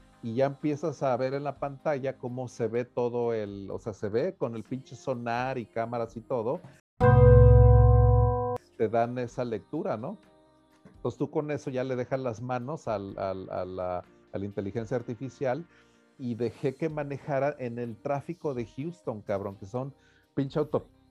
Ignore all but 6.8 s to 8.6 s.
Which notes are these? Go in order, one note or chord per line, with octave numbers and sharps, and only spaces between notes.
C2 A2 B3 C5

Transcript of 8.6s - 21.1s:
te dan esa lectura, ¿no? Entonces tú con eso ya le dejas las manos al, a, la, a, la, inteligencia artificial y dejé que manejara en el tráfico de Houston, cabrón, que son pinche auto,